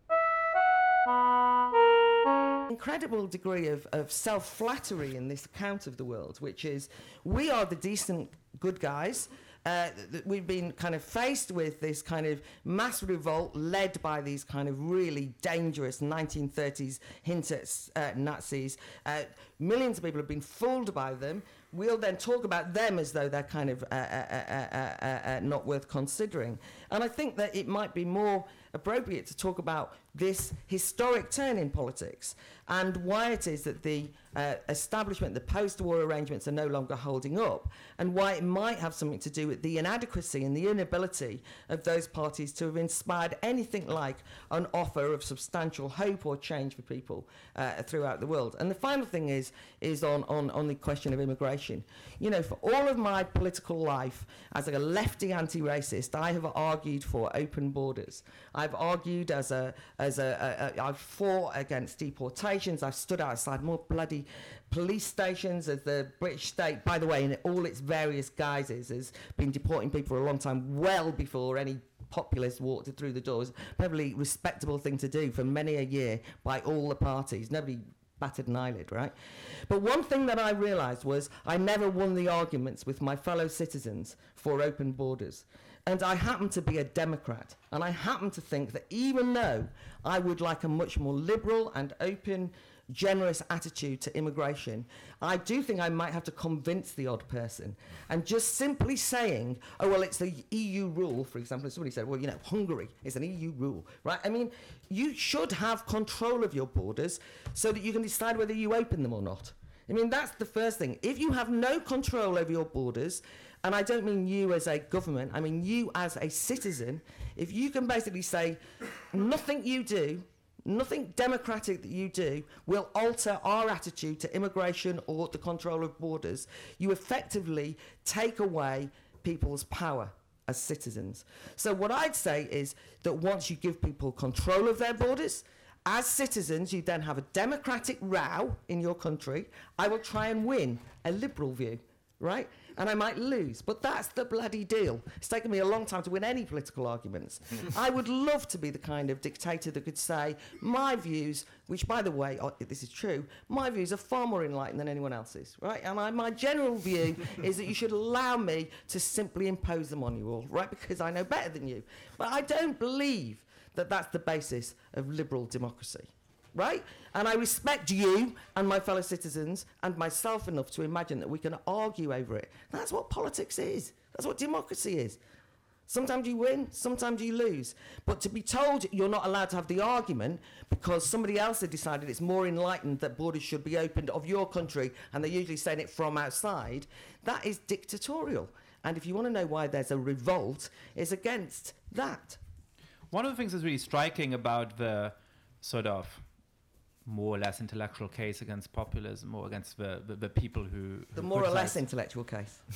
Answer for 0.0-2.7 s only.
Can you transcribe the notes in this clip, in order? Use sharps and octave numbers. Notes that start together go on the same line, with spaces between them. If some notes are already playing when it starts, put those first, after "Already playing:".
E5
F#5
B3
A#4
C#4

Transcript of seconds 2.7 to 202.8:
incredible degree of, of self flattery in this account of the world, which is we are the decent good guys. Uh, we've been kind of faced with this kind of mass revolt led by these kind of really dangerous 1930s hint uh, Nazis. Uh, millions of people have been fooled by them. We'll then talk about them as though they're kind of uh, uh, uh, not worth considering. And I think that it might be more appropriate to talk about this historic turn in politics and why it is that the uh, establishment, the post war arrangements are no longer holding up, and why it might have something to do with the inadequacy and the inability of those parties to have inspired anything like an offer of substantial hope or change for people uh, throughout the world. And the final thing is, is on, on, on the question of immigration. You know, for all of my political life, as a lefty anti racist, I have argued for open borders. I've argued as a, as a, a, a I've fought against deportations. I've stood outside more bloody police stations as the British state, by the way, in all its various guises, has been deporting people for a long time, well before any populist walked through the doors. Probably respectable thing to do for many a year by all the parties. Nobody batted an eyelid, right? But one thing that I realised was I never won the arguments with my fellow citizens for open borders. And I happen to be a Democrat. And I happen to think that even though I would like a much more liberal and open, generous attitude to immigration, I do think I might have to convince the odd person. And just simply saying, oh, well, it's the EU rule, for example, somebody said, well, you know, Hungary is an EU rule, right? I mean, you should have control of your borders so that you can decide whether you open them or not. I mean, that's the first thing. If you have no control over your borders, and I don't mean you as a government, I mean you as a citizen, if you can basically say, nothing you do, nothing democratic that you do will alter our attitude to immigration or the control of borders, you effectively take away people's power as citizens. So, what I'd say is that once you give people control of their borders, as citizens, you then have a democratic row in your country. I will try and win a liberal view, right? And I might lose, but that's the bloody deal. It's taken me a long time to win any political arguments. I would love to be the kind of dictator that could say, my views, which by the way, oh, this is true, my views are far more enlightened than anyone else's, right? And I, my general view is that you should allow me to simply impose them on you all, right? Because I know better than you. But I don't believe that that's the basis of liberal democracy, right? And I respect you and my fellow citizens and myself enough to imagine that we can argue over it. That's what politics is. That's what democracy is. Sometimes you win, sometimes you lose. But to be told you're not allowed to have the argument because somebody else has decided it's more enlightened that borders should be opened of your country and they're usually saying it from outside, that is dictatorial. And if you want to know why there's a revolt, it's against that. One of the things that's really striking about the sort of more or less intellectual case against populism or against the, the, the people who, The more or less intellectual case.